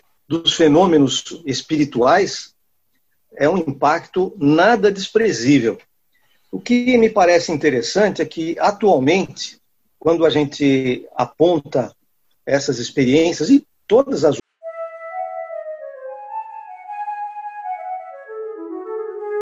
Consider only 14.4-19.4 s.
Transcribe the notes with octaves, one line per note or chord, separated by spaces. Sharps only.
E5
E5
F#5
E5
D#5
D#5
C#5
C5
G#5
A5
G#5
F#5
G#5
G#5
G#5
G#5
F#5
E5
F#5
E5
C#5
A4
G#4
E4
F#4
A4
G#4
F#4
G#4